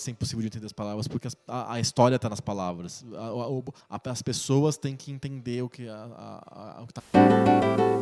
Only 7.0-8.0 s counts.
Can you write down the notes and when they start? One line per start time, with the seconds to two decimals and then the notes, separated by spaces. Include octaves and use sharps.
7.14 A2 G3 C4 D4 F#4
7.30 F#4 A4
7.46 D4 F#4
7.62 E4 G4
7.78 F#4 A4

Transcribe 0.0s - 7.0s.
ser impossível de entender as palavras, porque a, a história está nas palavras. A- a- as pessoas têm que entender o que está